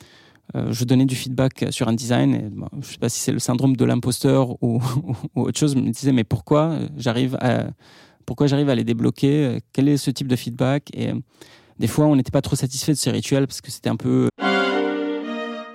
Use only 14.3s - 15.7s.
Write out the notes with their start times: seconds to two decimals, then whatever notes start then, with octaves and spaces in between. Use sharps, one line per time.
14.41 G3 C4 C#4 F5 F#5 C6
14.73 D4 A#4
15.23 A#3 D#5